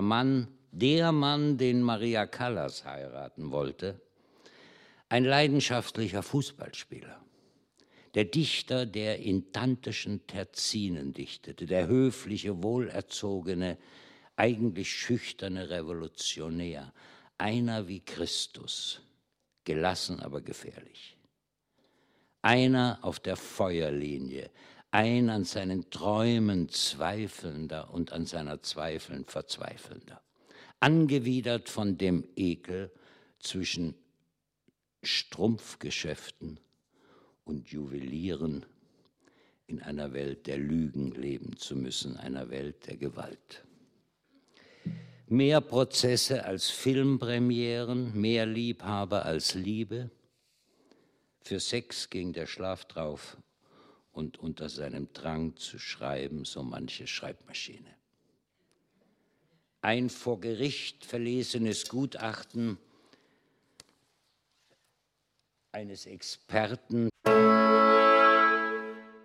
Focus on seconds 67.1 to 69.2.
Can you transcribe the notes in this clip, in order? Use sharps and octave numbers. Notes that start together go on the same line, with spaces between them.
A3 C#4 E4 A4